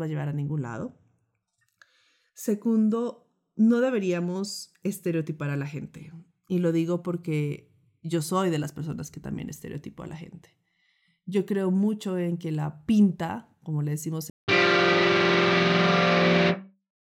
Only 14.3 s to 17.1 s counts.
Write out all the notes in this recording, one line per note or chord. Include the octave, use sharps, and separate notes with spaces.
F3 G3